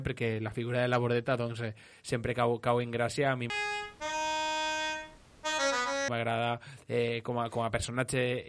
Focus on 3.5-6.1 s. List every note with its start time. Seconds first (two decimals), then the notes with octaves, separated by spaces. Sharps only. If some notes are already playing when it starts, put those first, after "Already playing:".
Already playing: G#4
4.02 D#4
5.45 D#4
5.58 C#4
5.72 B3
5.86 C#4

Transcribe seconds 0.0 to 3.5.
perquè la figura de la Bordeta doncs, eh, sempre cau, cau en gràcia a mi